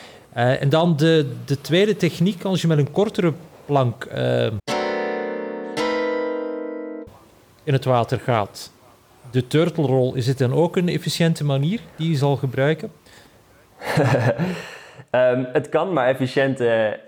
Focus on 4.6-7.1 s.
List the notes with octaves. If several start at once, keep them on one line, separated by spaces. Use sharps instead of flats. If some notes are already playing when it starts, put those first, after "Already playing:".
F#3 A3 B3 C4 D4 A#4
A3 C4 D#4 A#4 B4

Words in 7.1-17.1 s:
in het water gaat. De turtle roll, is het dan ook een efficiënte manier die je zal gebruiken? um, het kan, maar efficiënt